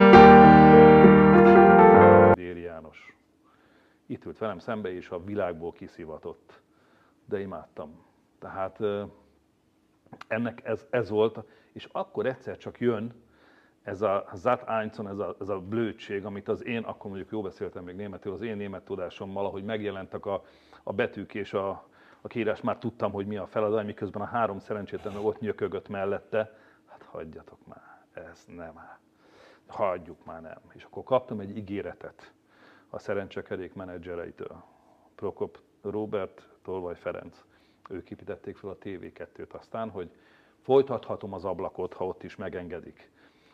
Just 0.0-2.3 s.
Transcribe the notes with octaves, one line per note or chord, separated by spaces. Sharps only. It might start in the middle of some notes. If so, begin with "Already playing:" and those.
Already playing: G3 A#3
D#2 G4
D#3
A#3
G3
A#3 F4
F4
G4
F3
A#4
A4
G2
C5